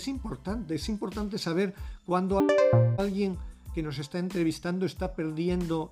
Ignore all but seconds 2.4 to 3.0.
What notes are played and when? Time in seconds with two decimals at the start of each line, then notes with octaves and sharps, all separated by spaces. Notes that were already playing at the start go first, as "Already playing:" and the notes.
Already playing: D4 G4
2.49 D5
2.58 C5
2.73 A#2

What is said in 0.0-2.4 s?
es importante, es importante saber cuando